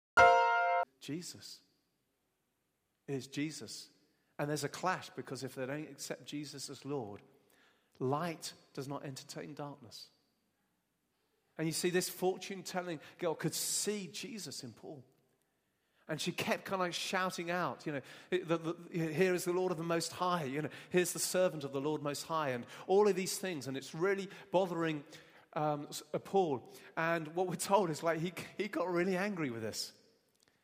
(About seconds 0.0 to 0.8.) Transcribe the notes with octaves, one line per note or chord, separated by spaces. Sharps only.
A#4 C5 F5 A#5 E6 F6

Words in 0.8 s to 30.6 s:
Jesus. It is Jesus. And there's a clash because if they don't accept Jesus as Lord, light does not entertain darkness. And you see, this fortune telling girl could see Jesus in Paul. And she kept kind of like shouting out, you know, the, the, here is the Lord of the Most High, you know, here's the servant of the Lord Most High, and all of these things. And it's really bothering um, uh, Paul. And what we're told is like he, he got really angry with this.